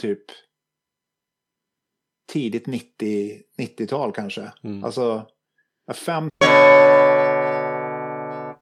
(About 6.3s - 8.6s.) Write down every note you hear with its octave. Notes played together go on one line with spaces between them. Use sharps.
B2 D3 C#5